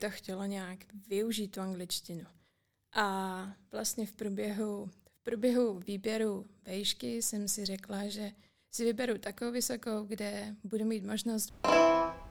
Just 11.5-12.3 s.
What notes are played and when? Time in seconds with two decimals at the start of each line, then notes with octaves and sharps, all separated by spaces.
11.64 C4
11.68 E3
11.72 E4